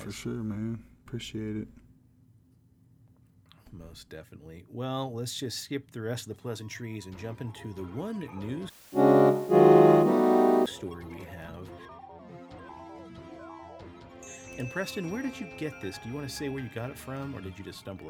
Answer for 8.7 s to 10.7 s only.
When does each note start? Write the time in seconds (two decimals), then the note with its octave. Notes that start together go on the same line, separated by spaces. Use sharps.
8.95 C#3 G#3 C#4 D4 F#4
9.50 D#3 F#3 G#3 F4 F#4 G#4
10.04 G3 A3 B3 D#4 F#4 G4